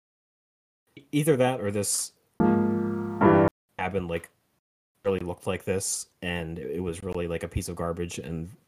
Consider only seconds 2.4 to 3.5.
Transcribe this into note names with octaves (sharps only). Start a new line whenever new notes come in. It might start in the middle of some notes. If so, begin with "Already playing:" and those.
Already playing: G#2 F3 A#3
G2 E3 G3